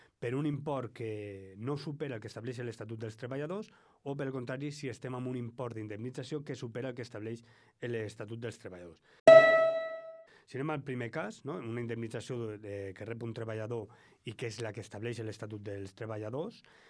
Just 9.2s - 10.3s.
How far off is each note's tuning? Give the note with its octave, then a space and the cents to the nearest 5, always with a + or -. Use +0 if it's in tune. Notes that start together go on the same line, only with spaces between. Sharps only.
E5 -20